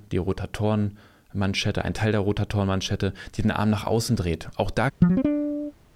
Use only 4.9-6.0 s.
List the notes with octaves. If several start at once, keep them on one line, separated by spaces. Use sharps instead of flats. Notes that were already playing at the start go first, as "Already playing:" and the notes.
F3
F#3
C4
D4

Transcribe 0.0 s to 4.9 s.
die Rotatorenmanschette, ein Teil der Rotatorenmanschette, die den Arm nach außen dreht. Auch da